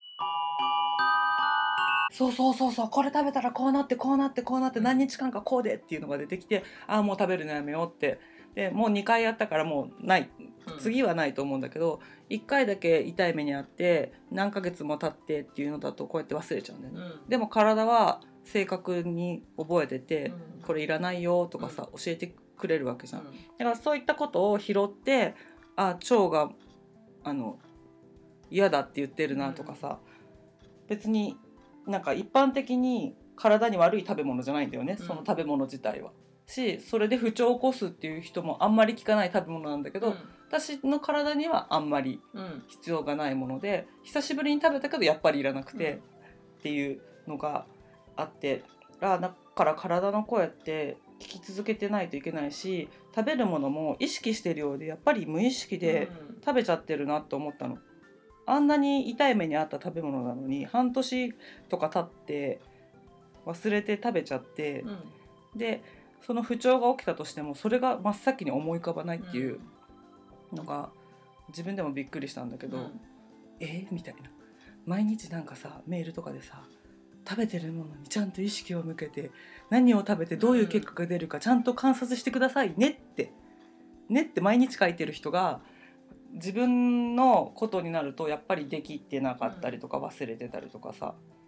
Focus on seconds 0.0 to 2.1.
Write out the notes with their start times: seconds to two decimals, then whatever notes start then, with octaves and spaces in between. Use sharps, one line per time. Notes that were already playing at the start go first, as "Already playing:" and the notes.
Already playing: F#7
0.19 G#5 B5 D6
0.59 G#5 B5 D6 F#7
0.99 B5 D#6 G6
1.38 A5 D6 F#6 F#7
1.78 C#6 F#6 F7
1.88 E7